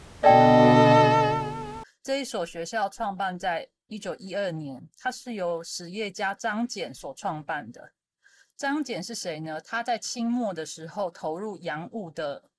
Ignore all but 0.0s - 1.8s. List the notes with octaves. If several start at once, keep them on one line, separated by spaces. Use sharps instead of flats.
B2 D3 A4 D5 D#5 G5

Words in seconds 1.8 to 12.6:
这一所学校，创办在一九一二年，它是由实业家张謇所创办的。张謇是谁呢？他在清末的时候投入洋务的。